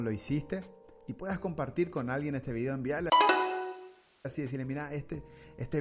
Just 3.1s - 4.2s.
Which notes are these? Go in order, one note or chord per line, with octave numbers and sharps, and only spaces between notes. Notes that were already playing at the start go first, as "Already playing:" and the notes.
B5
G#4
F#4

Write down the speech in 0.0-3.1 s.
lo hiciste y puedas compartir con alguien este video, enviarle